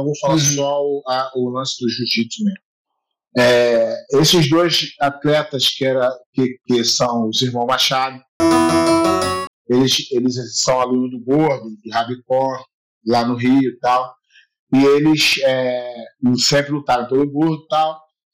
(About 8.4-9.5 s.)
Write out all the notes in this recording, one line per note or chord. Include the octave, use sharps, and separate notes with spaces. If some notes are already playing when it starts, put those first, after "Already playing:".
Already playing: E3
B3
E3
E4
F#3
C#4